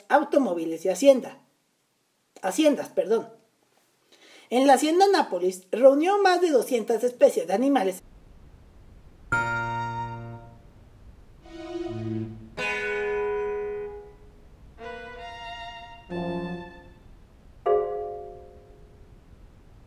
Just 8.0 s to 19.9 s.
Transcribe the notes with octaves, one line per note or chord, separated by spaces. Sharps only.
A#2 A#5 F6
E4 F4 D#5 F#5
A2
G#3 B3
A#3 B4
F5 A#5
F#2 F3 A5
F#4 G#4 C5 D5 F5